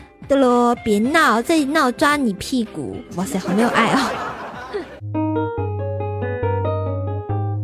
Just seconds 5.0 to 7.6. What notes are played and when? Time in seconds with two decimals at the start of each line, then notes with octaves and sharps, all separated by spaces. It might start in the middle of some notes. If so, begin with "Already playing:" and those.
Already playing: G#2
5.14 D#4
5.36 A#4
5.57 G2 G#4
5.79 C#5
6.00 G#4
6.22 B3
6.42 G2 A#4
6.65 D#5
6.86 C#4
7.07 G#4
7.29 G#2 G4